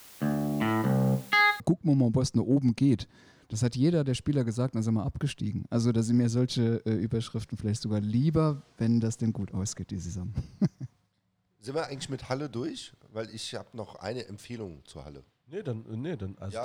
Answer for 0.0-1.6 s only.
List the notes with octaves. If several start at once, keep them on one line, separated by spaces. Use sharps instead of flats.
D2
A2
C2
G#4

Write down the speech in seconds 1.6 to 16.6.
gucken wir mal, was nach oben geht. Das hat jeder der Spieler gesagt, dann sind wir abgestiegen. Also da sind mir solche äh, Überschriften vielleicht sogar lieber, wenn das denn gut ausgeht, die Saison. Sind wir eigentlich mit Halle durch? Weil ich habe noch eine Empfehlung zur Halle. Nee, dann, nee, dann, also Ja.